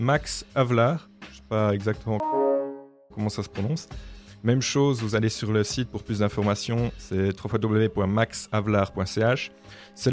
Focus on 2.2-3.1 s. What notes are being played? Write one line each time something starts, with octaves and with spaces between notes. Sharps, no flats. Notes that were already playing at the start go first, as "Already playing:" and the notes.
Already playing: D#4
C#3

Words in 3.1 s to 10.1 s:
comment ça se prononce. Même chose, vous allez sur le site pour plus d'informations, c'est www.maxhavelaar.ch. C'est